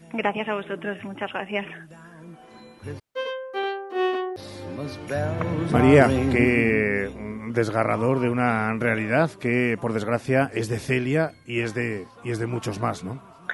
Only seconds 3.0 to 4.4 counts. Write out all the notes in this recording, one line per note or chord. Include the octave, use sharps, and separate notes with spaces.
C5
G4
F#4